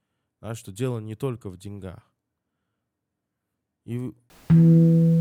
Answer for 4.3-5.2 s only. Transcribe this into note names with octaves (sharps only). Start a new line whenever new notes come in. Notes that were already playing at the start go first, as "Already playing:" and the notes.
E3